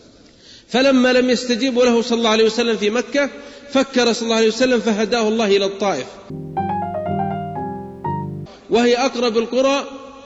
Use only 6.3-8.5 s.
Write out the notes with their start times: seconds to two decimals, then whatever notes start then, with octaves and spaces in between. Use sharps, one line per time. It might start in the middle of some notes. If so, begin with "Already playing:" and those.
Already playing: F2 D#3 G3
6.57 G2 F3 G5
6.69 G#5
6.82 F5
6.94 D#5
7.06 G2 D#3 G3 F5
7.19 G5
7.30 F5
7.55 F2 C3 G3 G#5
8.04 G2 D3 F3 A#5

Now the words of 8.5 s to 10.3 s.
وهي أقرب القرى